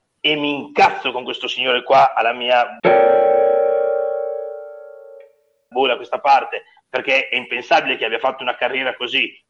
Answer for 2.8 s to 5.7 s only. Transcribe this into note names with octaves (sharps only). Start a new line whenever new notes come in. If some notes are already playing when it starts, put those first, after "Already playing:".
A4 A#4 C#5 D5 G5